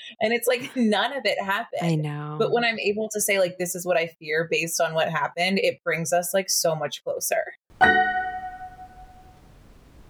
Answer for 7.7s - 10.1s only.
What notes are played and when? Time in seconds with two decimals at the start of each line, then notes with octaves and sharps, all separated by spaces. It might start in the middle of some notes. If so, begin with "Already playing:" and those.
7.81 F#5 F#6 A#6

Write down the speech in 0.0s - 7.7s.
and it's like, none of it happened. I know. But when I'm able to say, like, this is what I fear based on what happened, it brings us like so much closer.